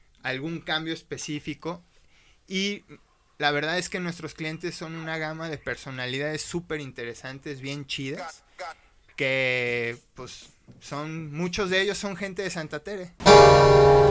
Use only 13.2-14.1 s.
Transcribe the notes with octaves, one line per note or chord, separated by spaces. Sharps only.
D#2 C#3 G3 G#4 D6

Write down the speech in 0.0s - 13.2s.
algún cambio específico. Y la verdad es que nuestros clientes son una gama de personalidades súper interesantes, bien chidas. Que pues son, muchos de ellos son gente de Santa Tere.